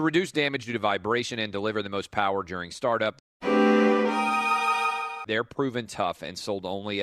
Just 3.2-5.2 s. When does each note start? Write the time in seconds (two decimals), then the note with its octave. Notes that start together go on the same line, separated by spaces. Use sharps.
3.42 A3 C4 D4 F#4 G4 B4
4.07 A#4 G5 D#6